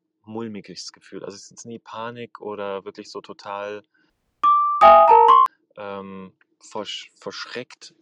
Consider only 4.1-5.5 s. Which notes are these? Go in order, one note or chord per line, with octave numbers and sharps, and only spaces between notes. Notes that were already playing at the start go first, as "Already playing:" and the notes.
D6
E5 G5 G#5 D#6
A#4 A5 A#5
C6 C#6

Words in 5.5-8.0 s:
ähm, versch verschreckt.